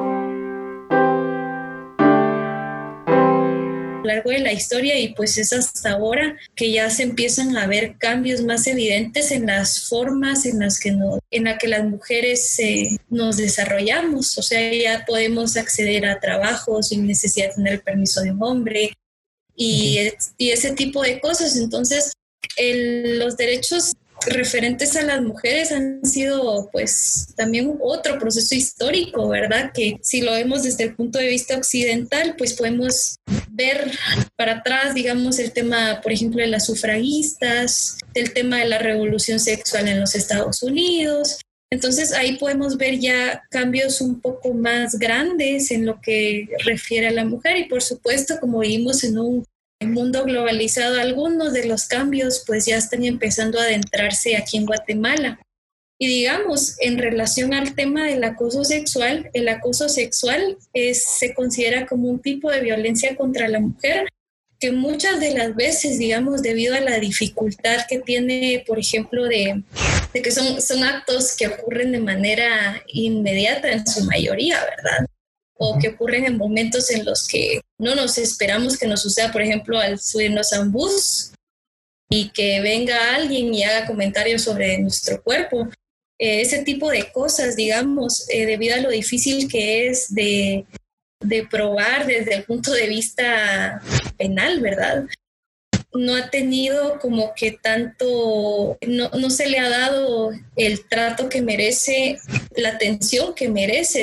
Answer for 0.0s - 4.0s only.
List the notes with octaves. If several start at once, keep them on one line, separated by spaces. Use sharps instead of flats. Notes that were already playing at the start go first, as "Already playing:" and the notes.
Already playing: G3 C4 G4
E3 C4 G4
D3 A3 D4 G4
E3 G3 C4